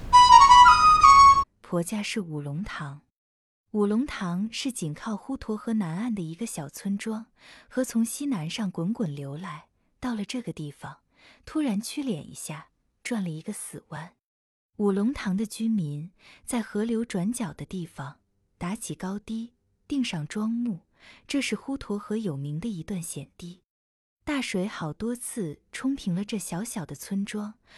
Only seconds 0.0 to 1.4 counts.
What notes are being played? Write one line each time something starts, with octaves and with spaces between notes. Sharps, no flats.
B5
A#5
C#6
B5
F6
D#6
D#6
C#6